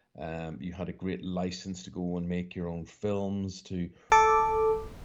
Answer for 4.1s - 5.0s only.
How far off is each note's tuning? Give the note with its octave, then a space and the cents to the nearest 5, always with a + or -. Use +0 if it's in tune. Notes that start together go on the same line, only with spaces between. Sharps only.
A4 +0 D6 +0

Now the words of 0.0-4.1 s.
Um, you had a great license to go and make your own films, to